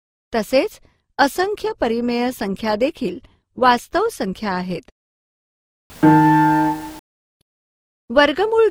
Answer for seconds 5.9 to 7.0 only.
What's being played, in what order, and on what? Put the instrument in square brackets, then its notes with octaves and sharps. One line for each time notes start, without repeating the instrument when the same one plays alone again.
[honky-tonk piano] D#3 [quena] A5